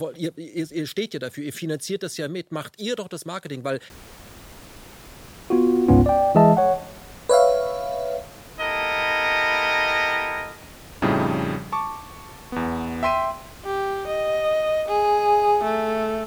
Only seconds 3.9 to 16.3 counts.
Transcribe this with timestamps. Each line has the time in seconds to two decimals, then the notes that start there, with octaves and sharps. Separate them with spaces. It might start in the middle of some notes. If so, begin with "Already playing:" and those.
5.50 B3 F4 F#4
5.88 G1 C#2 G#2 B3 C#4 F4
6.06 D5 G5
6.35 E3 G#3 G#4 D#5 E5 A5
6.57 C#5 F#5
7.29 B4 C#5 E5 F5
8.60 B3 E4 G4 A4 A#4 D#5
11.02 F2 A2 C#3 F3 G3 D#4
11.72 A5 C#6 D6
12.52 E2 B3
13.03 E5 G5 C6 B6 D#7
13.64 G4
14.07 D#5
14.88 G#4
15.63 A3